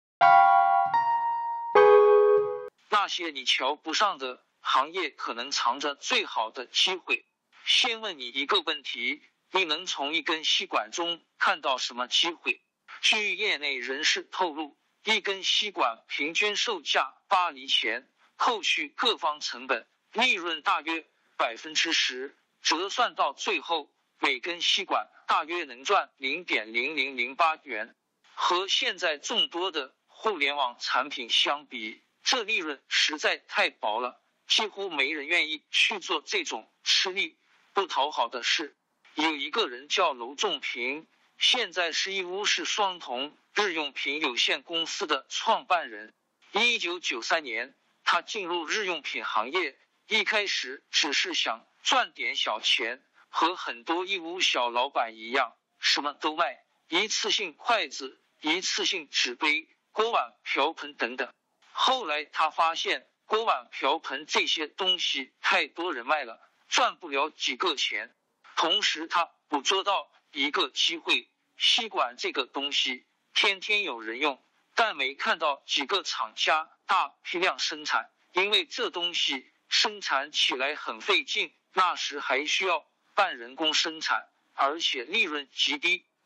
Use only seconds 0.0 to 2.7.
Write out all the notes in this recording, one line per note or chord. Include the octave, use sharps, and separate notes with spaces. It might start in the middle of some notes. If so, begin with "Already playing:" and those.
F5 G5 B5 C#6 F6
A#5
G#4 B4 C#6 D#6 G6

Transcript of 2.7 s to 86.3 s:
那些你瞧不上的行业，可能藏着最好的机会。先问你一个问题：你能从一根吸管中看到什么机会？据业内人士透露，一根吸管平均售价八厘钱，后续各方成本利润大约百分之十，折算到最后，每根吸管大约能赚零点零零零八元。和现在众多的互联网产品相比，这利润实在太薄了，几乎没人愿意去做这种吃力不讨好的事。有一个人叫娄仲平。现在是义乌市双瞳日用品有限公司的创办人。一九九三年，他进入日用品行业，一开始只是想赚点小钱，和很多义乌小老板一样，什么都卖，一次性筷子、一次性纸杯、锅碗瓢盆等等。后来他发现锅碗瓢盆这些东西太多人卖了，赚不了几个钱。同时，他捕捉到一个机会。吸管这个东西天天有人用，但没看到几个厂家大批量生产，因为这东西生产起来很费劲，那时还需要半人工生产，而且利润极低。